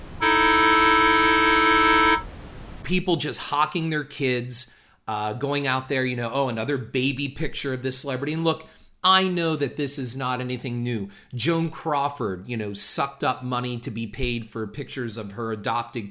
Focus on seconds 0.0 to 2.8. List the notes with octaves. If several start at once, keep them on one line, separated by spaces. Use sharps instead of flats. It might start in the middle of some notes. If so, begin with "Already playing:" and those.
D#4 E4 A4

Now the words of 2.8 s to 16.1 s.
people just hawking their kids uh, going out there, you know, oh, another baby picture of this celebrity. And look, I know that this is not anything new. Joan Crawford, you know, sucked up money to be paid for pictures of her adopted